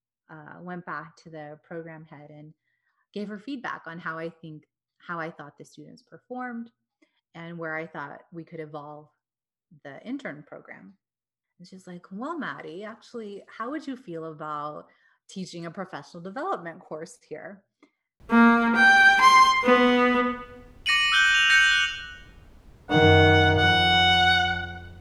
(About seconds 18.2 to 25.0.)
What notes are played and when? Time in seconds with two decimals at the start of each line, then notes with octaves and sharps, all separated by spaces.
18.31 A#3
18.75 G5
19.20 C6
19.64 B3
20.86 D6 A#6 C#7 D#7 F#7
21.12 E6 F#6 G6 G7
21.34 F7
21.50 G6 A#6 C#7 F#7
21.71 F#6
22.90 F#2 D#3 F#5
23.57 F2 F#5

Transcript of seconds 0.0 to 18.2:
uh, went back to the program head and gave her feedback on how I think how I thought the students performed and where I thought we could evolve the intern program. And she's like, "Well, Maddie, actually, how would you feel about teaching a professional development course here?"